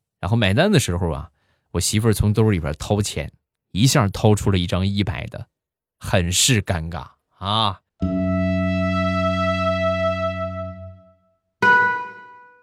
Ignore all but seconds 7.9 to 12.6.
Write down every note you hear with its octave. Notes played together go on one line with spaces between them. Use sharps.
F#2 E5
B4